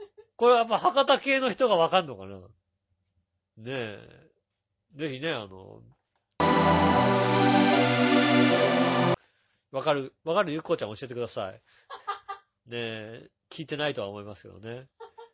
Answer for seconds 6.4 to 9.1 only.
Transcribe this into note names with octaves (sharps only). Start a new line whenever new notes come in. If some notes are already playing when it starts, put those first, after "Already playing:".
Already playing: F2 E3 G3 B3 D4 B5
B2 G3 B3 D4
G5
B2 B3 D4 F5
D5
C3 F3 B3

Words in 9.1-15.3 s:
わかる、わかるゆっこちゃん教えてください。ねえ、聞いてないとは思いますけどね。